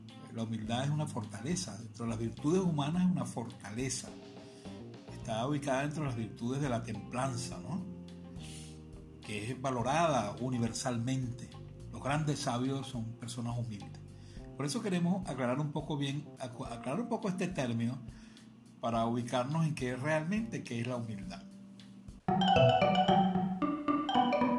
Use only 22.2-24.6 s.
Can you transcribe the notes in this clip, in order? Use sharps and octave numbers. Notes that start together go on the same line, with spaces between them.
F#3
G5
F#5
B2 E5
F#5
F#3 D5
F#5
F#3 G5
F#3
D4
D4
G5
B3 F#5
D5
B3